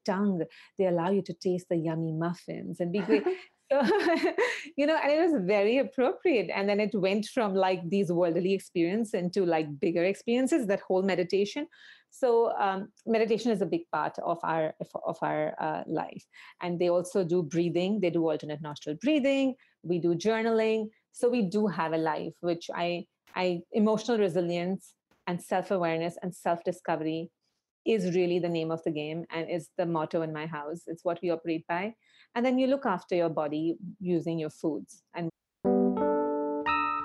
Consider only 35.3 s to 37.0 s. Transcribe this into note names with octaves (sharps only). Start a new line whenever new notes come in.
G3 B3
D4 A4
A#5 D#6 E6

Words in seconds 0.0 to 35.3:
tongue. They allow you to taste the yummy muffins and be great. So, you know, and it was very appropriate. And then it went from like these worldly experiences into like bigger experiences, that whole meditation. So um, meditation is a big part of our of our uh, life. And they also do breathing. They do alternate nostril breathing. We do journaling. So we do have a life, which I, I emotional resilience and self-awareness and self-discovery is really the name of the game and is the motto in my house. It's what we operate by. And then you look after your body using your foods and